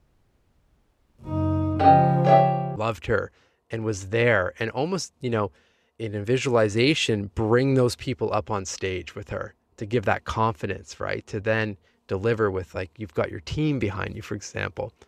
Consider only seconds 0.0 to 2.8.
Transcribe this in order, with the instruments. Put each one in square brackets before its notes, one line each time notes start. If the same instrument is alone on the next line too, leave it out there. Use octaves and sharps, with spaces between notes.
[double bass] F#1 D#4
[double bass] C#3 F3 [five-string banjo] C#4 G4 D#5
[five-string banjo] G4 C#5 E5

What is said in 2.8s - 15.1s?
loved her and was there and almost, you know, in a visualization, bring those people up on stage with her to give that confidence, right? To then deliver with, like, you've got your team behind you, for example.